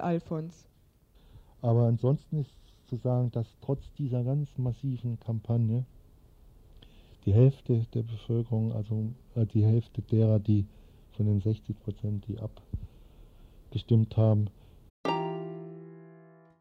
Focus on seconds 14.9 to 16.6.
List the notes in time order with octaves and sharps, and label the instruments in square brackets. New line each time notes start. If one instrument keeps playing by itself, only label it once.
[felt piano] E3 F4 [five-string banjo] G4 A#5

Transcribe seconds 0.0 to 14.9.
Alfons. Aber ansonsten ist zu sagen, dass trotz dieser ganz massiven Kampagne die Hälfte der Bevölkerung, also äh, die Hälfte derer, die von den 60 Prozent, die abgestimmt haben,